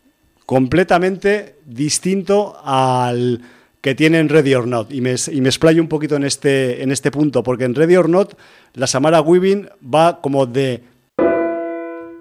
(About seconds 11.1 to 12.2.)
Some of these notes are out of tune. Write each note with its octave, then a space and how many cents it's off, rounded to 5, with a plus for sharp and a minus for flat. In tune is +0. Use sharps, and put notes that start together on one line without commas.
E4 +30 B4 +0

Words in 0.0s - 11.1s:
completamente distinto al que tiene en Ready or Not. Y me, y me explayo un poquito en este, en este punto, porque en Ready or Not la Samara Weaving va como de